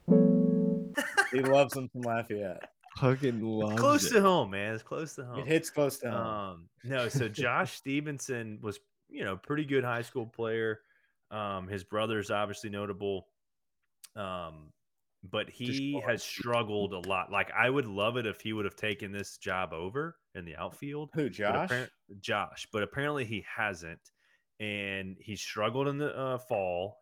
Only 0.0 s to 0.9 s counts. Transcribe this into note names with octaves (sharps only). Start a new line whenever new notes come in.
F3 G3 A3 B3 A4 C#5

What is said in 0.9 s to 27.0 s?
He loves him from Lafayette. Fucking loves close it. to home, man. It's close to home. It hits close to home. Um, no, so Josh Stevenson was, you know, pretty good high school player. Um, his brother's obviously notable. Um, but he has struggled a lot. Like I would love it if he would have taken this job over in the outfield. Who, Josh? appar- Josh, but apparently he hasn't. And he struggled in the uh, fall.